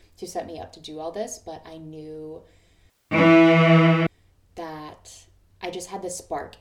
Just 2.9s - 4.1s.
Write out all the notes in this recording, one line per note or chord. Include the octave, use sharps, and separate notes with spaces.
E3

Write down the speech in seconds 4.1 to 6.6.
that I just had this spark.